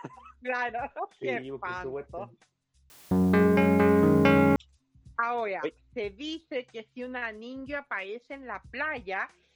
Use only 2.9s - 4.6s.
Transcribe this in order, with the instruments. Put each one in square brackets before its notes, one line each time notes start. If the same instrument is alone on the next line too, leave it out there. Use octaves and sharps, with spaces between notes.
[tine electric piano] F#2
G#3
C#4
G#3
D#3
C#4